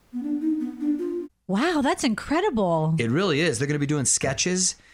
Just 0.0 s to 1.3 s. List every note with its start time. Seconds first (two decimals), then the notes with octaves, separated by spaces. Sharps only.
0.13 B3
0.23 D4
0.41 D#4
0.60 B3
0.80 D4
0.99 F4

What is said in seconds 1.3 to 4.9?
Wow, that's incredible. It really is. They're going to be doing sketches